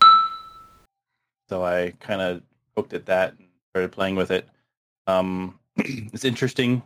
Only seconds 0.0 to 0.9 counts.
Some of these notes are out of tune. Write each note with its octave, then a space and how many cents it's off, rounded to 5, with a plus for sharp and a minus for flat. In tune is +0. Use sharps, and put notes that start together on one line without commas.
E6 +5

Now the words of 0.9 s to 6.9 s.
So I kind of looked at that and started playing with it. Um, it's interesting.